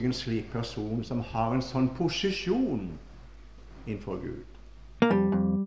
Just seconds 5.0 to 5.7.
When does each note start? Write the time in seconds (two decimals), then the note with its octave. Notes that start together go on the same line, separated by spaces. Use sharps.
5.02 A#3
5.10 F2 G3
5.32 F2